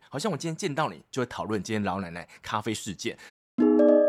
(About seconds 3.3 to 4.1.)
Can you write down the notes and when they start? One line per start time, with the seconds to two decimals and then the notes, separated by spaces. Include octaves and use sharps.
3.58 B3 D#4 G#4
3.79 D5
3.88 D#5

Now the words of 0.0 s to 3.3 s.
好像我今天见到你，就会讨论今天老奶奶咖啡事件。